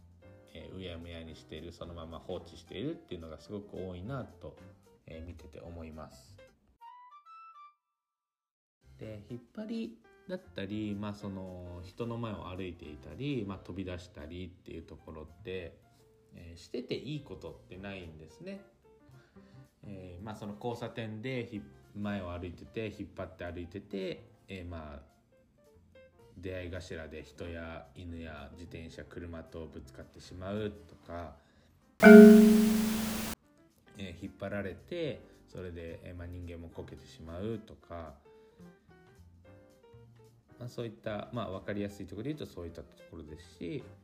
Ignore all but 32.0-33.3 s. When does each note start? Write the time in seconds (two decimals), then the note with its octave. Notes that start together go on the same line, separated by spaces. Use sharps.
32.03 G3 A3 G#4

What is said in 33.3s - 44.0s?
えー、引っ張られてそれで、えー、まあ、人間もこけてしまうとか、まあ、そういった、まあ、分かりやすいところで言うとそういったところですし、